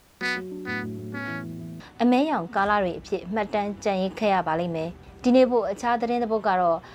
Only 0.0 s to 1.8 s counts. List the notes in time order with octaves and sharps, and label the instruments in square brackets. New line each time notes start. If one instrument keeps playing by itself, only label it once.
[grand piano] F#3 [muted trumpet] B3
[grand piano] F#3
D4
[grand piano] A2 [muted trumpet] B3
[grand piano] A2
A2
[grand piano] B3 [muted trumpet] C#4
[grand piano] E3
E3
E3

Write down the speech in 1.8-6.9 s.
အမဲရောင်ကာလတွေအဖြစ်မှတ်တမ်းကြံရခဲ့ရပါလိမ့်မယ်ဒီနေ့ဖို့အခြားသတင်းတစ်ပုဒ်ကတော့